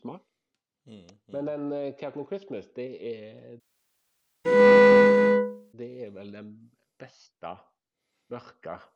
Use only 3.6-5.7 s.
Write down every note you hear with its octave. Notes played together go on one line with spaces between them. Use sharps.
G#3 B4